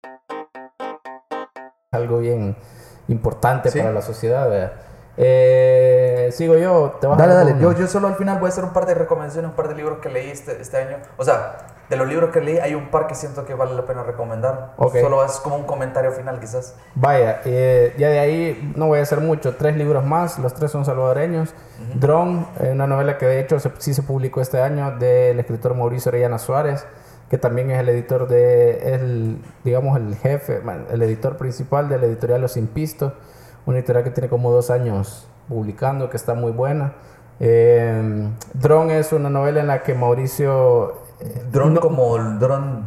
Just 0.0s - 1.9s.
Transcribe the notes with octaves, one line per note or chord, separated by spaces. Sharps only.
C3
D#3 G#3 C4
C3
D#3 G#3 C4
C3
D#3 G#3 C4
C3